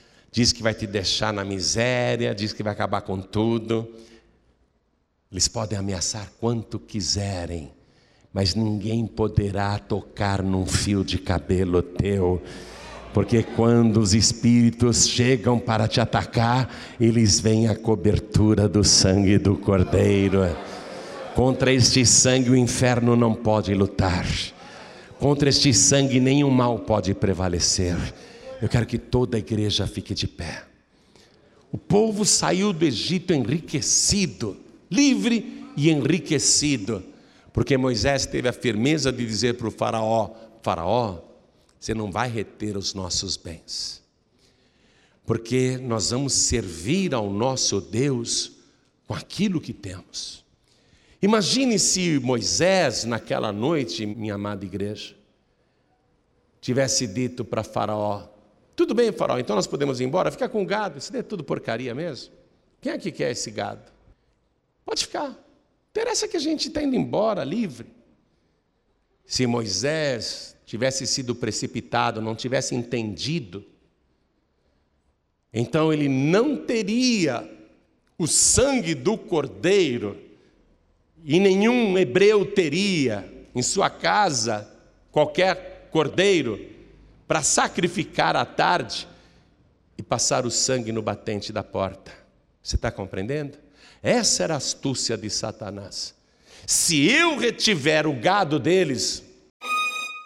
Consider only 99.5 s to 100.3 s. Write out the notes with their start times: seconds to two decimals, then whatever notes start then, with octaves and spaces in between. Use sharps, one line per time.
99.63 D#6